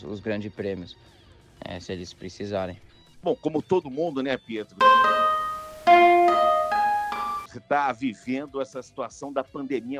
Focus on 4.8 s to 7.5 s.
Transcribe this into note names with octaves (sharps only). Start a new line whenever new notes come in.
C5
D#5
F4
D#5
G#5
D6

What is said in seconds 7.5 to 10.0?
Você está vivendo essa situação da pandemia